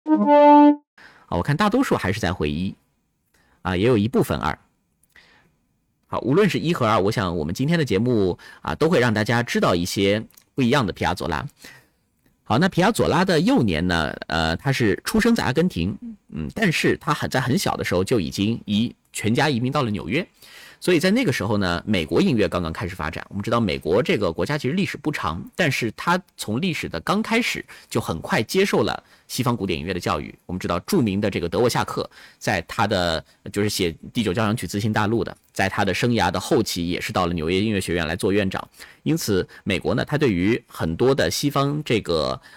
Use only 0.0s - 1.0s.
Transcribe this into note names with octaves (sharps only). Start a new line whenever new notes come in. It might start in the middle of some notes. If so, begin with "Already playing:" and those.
D#4
G#3
D4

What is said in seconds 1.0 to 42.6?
啊。我看大多数还是在回一。啊，也有一部分二。好，无论是一和二，我想我们今天的节目啊，都会让大家知道一些不一样的皮亚佐拉。好，那皮亚佐拉的幼年呢，呃，他是出生在阿根廷，嗯，但是他很在很小的时候就已经移全家移民到了纽约，所以在那个时候呢，美国音乐刚刚开始发展。我们知道，美国这个国家其实历史不长，但是它从历史的刚开始就很快接受了西方古典音乐的教育。我们知道，著名的这个德沃夏克，在他的就是写第九交响曲《自新大陆》的，在他的生涯的后期，也是到了纽约音乐学院来做院长。因此，美国呢，他对于很多的西方这个